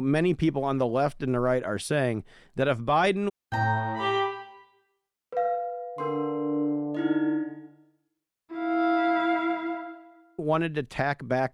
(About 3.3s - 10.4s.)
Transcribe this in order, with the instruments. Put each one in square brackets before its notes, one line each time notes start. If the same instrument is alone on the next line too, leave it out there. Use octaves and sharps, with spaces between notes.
[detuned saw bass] A2 [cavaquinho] G5 A#5
[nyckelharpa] G4 B5
[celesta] B4 F5
[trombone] D3 [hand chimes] D4 A#4 C6
[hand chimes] D#4 E4 D#5
[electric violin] E4 F5